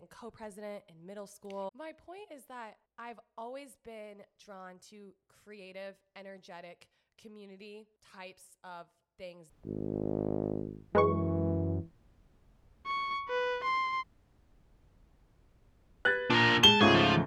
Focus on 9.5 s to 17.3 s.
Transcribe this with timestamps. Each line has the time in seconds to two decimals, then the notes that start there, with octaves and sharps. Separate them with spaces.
9.65 G#1
10.95 F#2 E3 G#3 B4 C#6
12.86 C#6
13.28 B4
13.63 C6
16.05 B4 F#6 G#6 A6
16.30 A#2 D4 A#4
16.64 G#3 A5 G7
16.81 C#2 G#2 C#3 A3 F4 G#4 C#6
16.94 F3